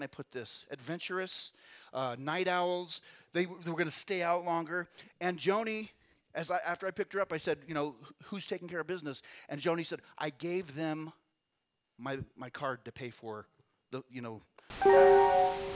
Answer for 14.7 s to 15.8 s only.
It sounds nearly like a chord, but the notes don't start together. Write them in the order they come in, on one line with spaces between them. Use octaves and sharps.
G5 G4 A#5 C#5 F#5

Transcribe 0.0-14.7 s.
I put this, adventurous, uh, night owls. They, they were going to stay out longer. And Joni as I, after I picked her up, I said, you know, who's taking care of business? And Joni said, I gave them my, my card to pay for the, you know,